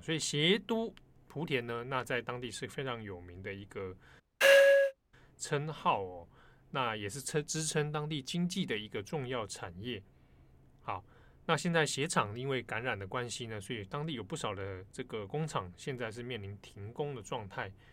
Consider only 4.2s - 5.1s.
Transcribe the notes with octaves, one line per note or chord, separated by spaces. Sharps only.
C#5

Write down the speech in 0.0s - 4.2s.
所以鞋都莆田呢，那在当地是非常有名的一个